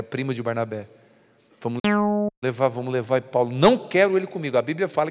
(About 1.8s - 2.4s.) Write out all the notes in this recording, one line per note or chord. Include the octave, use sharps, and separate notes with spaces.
G#3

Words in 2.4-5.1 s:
levar, vamos levar. E Paulo: Não quero ele comigo. A Bíblia fala